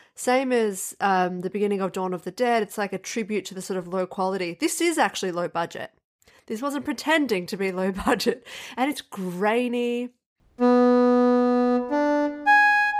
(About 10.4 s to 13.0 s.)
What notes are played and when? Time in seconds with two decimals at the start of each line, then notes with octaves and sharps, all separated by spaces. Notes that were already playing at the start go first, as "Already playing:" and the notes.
10.60 B3
11.91 D4
12.47 G#5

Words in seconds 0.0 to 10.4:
same as um, the beginning of Dawn of the Dead, it's like a tribute to the sort of low quality. This is actually low budget. This wasn't pretending to be low budget, and it's grainy.